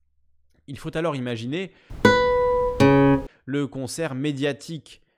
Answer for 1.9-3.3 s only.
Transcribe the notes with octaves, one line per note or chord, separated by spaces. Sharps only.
B4
C#3